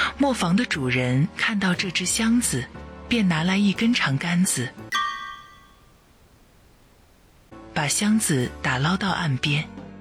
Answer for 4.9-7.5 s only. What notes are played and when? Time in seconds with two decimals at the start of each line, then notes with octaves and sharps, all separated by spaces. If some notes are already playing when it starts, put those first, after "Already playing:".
4.92 C#6 D6 G6 A#6 B6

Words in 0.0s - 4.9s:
磨坊的主人看到这只箱子，便拿来一根长杆子，